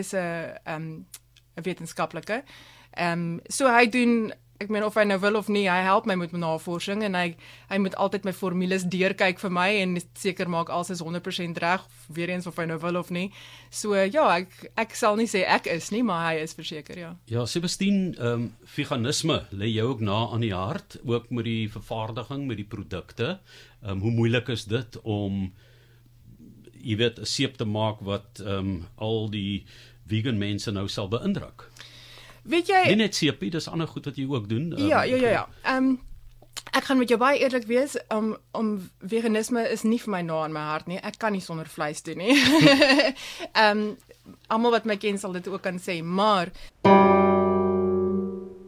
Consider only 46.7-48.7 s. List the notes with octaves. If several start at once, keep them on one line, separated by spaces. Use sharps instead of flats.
F#2 G3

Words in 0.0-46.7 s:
is 'n um 'n wetenskaplike. Um so hy doen ek meen of hy nou wil of nie, hy help my met my navorsing en hy hy moet altyd my formules deurkyk vir my en seker maak alles is 100% reg, weer eens of hy nou wil of nie. So ja, ek ek sal nie sê ek is nie, maar hy is verseker, ja. Ja, Sebastian, ehm um, veganisme lê jou ook na aan die hart, ook met die vervaardiging met die produkte. Ehm um, hoe moeilik is dit om jy weet 'n seep te maak wat ehm um, al die vegan mense nou sal beïndruk? Weet jy Nie net seepie, dis ander goed wat jy ook doen. Um, ja, ja, ja, ja. Ehm um, ek gaan met jou baie eerlik wees, om um, om veganisme is nie vir my na in my hart nie. Ek kan nie sonder vleis doen nie. Ehm um, almal wat my ken sal dit ook kan sê, maar